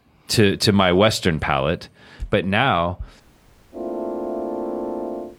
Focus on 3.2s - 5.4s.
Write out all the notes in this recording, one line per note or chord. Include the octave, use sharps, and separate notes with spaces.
A3 A#3 C4 D4 E4 F4